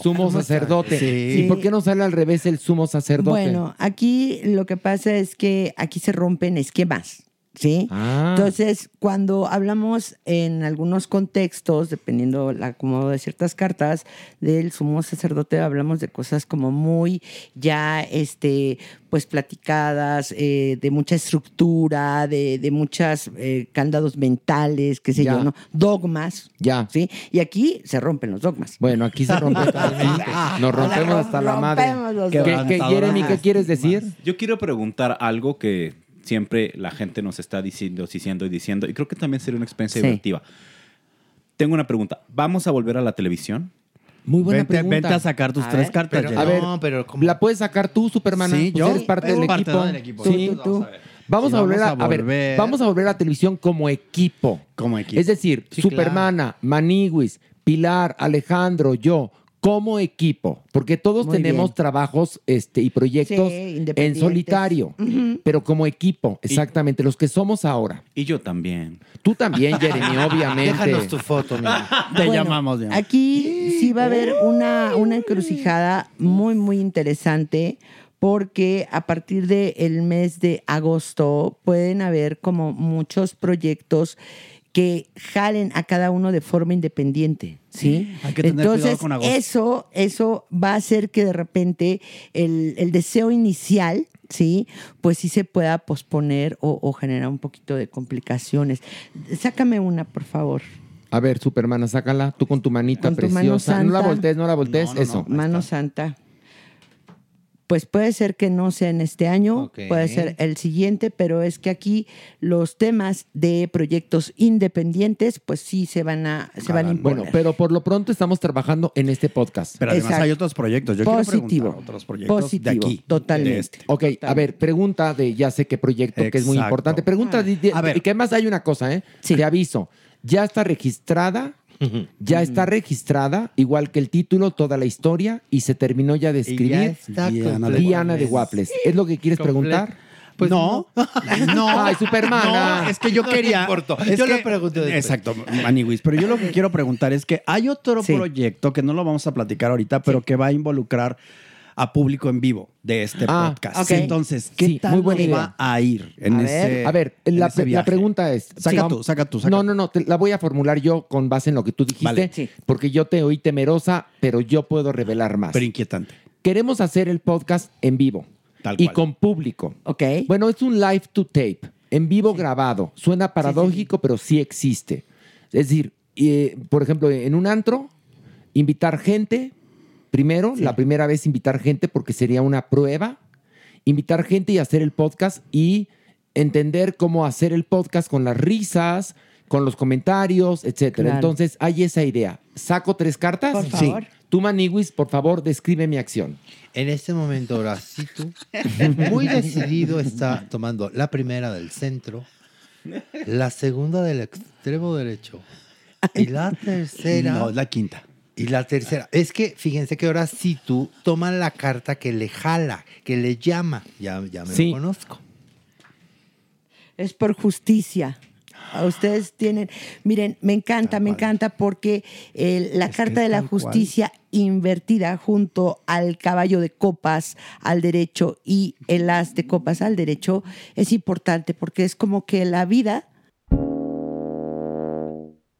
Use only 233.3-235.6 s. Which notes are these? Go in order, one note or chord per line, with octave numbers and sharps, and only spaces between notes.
D#2 C#4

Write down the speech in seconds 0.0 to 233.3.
sumo sacerdote. Sí. ¿Y por qué no sale al revés el sumo sacerdote? Bueno, aquí lo que pasa es que aquí se rompen esquemas. ¿Sí? Ah. Entonces, cuando hablamos en algunos contextos, dependiendo el acomodo de ciertas cartas, del sumo sacerdote, hablamos de cosas como muy ya, este, pues platicadas, eh, de mucha estructura, de, de muchas eh, candados mentales, qué sé Ya. yo, ¿no? Dogmas. Ya. ¿Sí? Y aquí se rompen los dogmas. Bueno, aquí se rompe totalmente. Nos rompemos hasta la madre. ¿Qué, qué, Jeremy, qué quieres decir? Yo quiero preguntar algo que siempre la gente nos está diciendo, diciendo y diciendo, y creo que también sería una experiencia Sí. divertida. Tengo una pregunta. ¿Vamos a volver a la televisión? Muy buena Vente- pregunta. vente a sacar tus tres cartas, pero- a ver, ¿la puedes sacar tú, Superman? Sí, Pues yo. eres parte del parte, equipo. ¿no? del equipo. Sí, Tú, tú. Vamos, Sí, a volver a, vamos a a ver, volver. vamos a volver a la televisión como equipo. Como equipo. Es decir, Sí, Supermana, Maniguis, Pilar, Alejandro, yo, como equipo. Porque todos Muy tenemos bien. trabajos este, y proyectos Sí, en solitario. Pero como equipo, exactamente, los que somos ahora. Y yo también. Tú también, Jeremy, obviamente. Déjanos tu foto, mira. Te Bueno, llamamos. Aquí sí va a haber una, una encrucijada muy, muy interesante porque a partir del mes de agosto pueden haber como muchos proyectos que jalen a cada uno de forma independiente, ¿sí? Hay que tener cuidado Entonces, con eso, eso va a hacer que de repente el, el deseo inicial, ¿sí? Pues sí se pueda posponer o, o generar un poquito de complicaciones. Sácame una, por favor. A ver, Supermana, sácala tú con tu manita Con tu mano preciosa. no la voltees, no la voltees. No, no, no, Eso. Mano Santa. Pues puede ser que no sea en este año, puede ser el siguiente, pero es que aquí los temas de proyectos independientes, pues sí se van a, se van a imponer. Bueno, pero por lo pronto estamos trabajando en este podcast. Pero además Exacto. hay otros proyectos. Yo Positivo. quiero preguntar otros proyectos de Positivo, aquí. totalmente. de este. Ok, a ver, pregunta de ya sé qué proyecto, que es muy importante. Pregunta de, de- A ver. y que además hay una cosa, ¿eh? Te aviso. Ya está registrada, ya está registrada, igual que el título, toda la historia, y se terminó ya de escribir. está Diana de Diana de Guaples. ¿Es lo que quieres preguntar? Pues no, no. Ay, Supermana. No, es que yo No quería. es Yo que- le pregunté después. Exacto, Maniwis. Pero yo lo que quiero preguntar es que hay otro Sí. proyecto que no lo vamos a platicar ahorita, pero que va a involucrar a público en vivo de este Ah, podcast. Entonces, ¿qué Sí, tal muy buena nos idea. va a ir en A ver. ese A ver, en la, ese la viaje? pregunta es... Saca Sí. tú, saca tú, saca No, no, no, te- la voy a formular yo con base en lo que tú dijiste, Vale. Sí. porque yo te oí temerosa, pero yo puedo revelar más. Pero inquietante. Queremos hacer el podcast en vivo Tal y cual. con público. Ok. Bueno, es un live to tape, en vivo grabado. Suena paradójico, pero sí existe. Es decir, eh, por ejemplo, en un antro, invitar gente, primero, la primera vez invitar gente porque sería una prueba, invitar gente y hacer el podcast y entender cómo hacer el podcast con las risas, con los comentarios, etcétera. Claro. Entonces, hay esa idea. ¿Saco tres cartas? Por favor. Tú, Maniwis, por favor, describe mi acción. En este momento, Horacito, muy decidido, está tomando la primera del centro, la segunda del extremo derecho y la tercera. No, es la quinta. Y la tercera. Es que fíjense que ahora sí tú toma la carta que le jala, que le llama. Ya, ya me Sí. lo conozco. Es por justicia. A Ustedes tienen, miren, me encanta, me encanta porque eh, la Es carta de la cual. justicia invertida junto al caballo de copas al derecho y el as de copas al derecho es importante porque es como que la vida